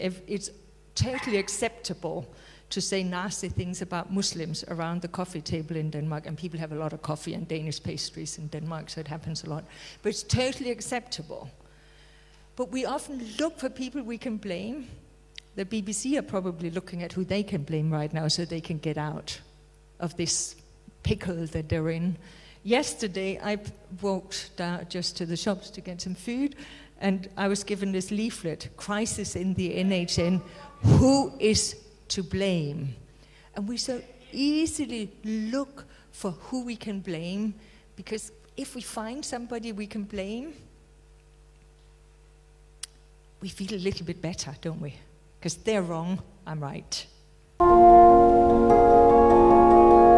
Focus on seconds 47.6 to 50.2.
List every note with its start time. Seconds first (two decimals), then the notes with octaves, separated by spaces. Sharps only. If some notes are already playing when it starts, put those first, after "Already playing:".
Already playing: F3 F4
47.69 A#3
47.89 F3
48.09 C#4
48.29 A#3
48.50 A#3
48.70 A#3 G#4
48.90 C#4 G#4
49.09 A#3 C#5
49.30 F3 D#5
49.50 A#3 C#5
49.70 F3 D#5
49.91 A#3 G#5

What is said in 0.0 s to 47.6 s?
If it's totally acceptable to say nasty things about Muslims around the coffee table in Denmark, and people have a lot of coffee and Danish pastries in Denmark, so it happens a lot. But it's totally acceptable. But we often look for people we can blame. The BBC are probably looking at who they can blame right now so they can get out of this pickle that they're in. Yesterday, I walked down just to the shops to get some food, and I was given this leaflet Crisis in the NHS Who is to blame. And we so easily look for who we can blame because if we find somebody we can blame, we feel a little bit better, don't we? Because they're wrong, I'm right.